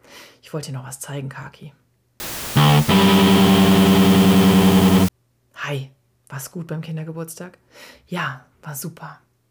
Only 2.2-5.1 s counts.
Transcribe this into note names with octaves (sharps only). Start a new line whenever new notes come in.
D2
F#2 G3